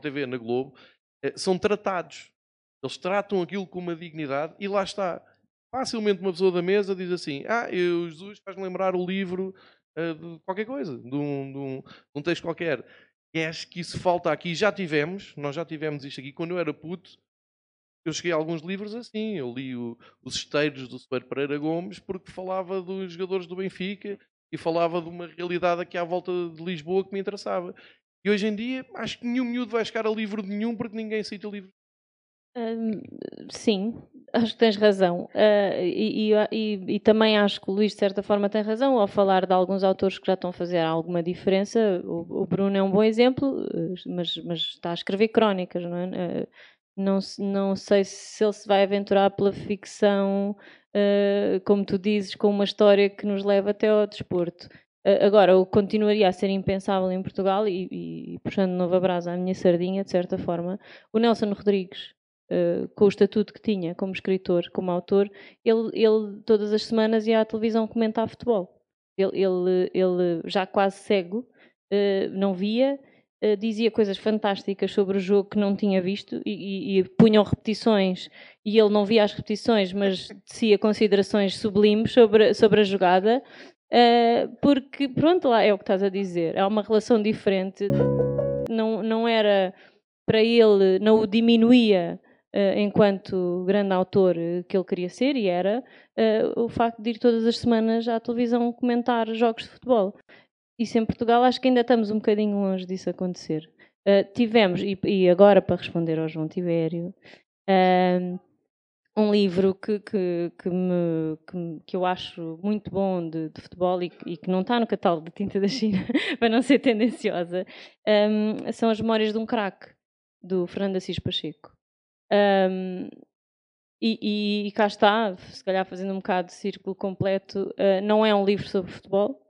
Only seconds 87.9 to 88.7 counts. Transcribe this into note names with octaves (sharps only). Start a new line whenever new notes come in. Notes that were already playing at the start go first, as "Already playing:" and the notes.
Already playing: C#2 C#3 G#3 C#5
B4
B4
C#5